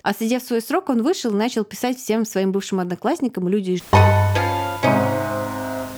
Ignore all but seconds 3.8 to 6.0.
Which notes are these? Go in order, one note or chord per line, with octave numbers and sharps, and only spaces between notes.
G2 A4 D#5 F#5 A5 B5 C#7
F3 C#4 F5
G#2 C3 C#4 D#4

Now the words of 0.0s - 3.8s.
А сидев свой срок, он вышел и начал писать всем своим бывшим одноклассникам люди из